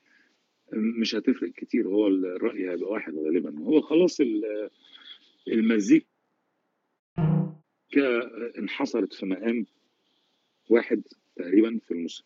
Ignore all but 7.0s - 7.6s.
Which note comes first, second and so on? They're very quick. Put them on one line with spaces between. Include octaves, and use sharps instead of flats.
F3 D#3 F#3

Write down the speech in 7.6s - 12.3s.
انحصرت في مقام واحد تقريبا في المس...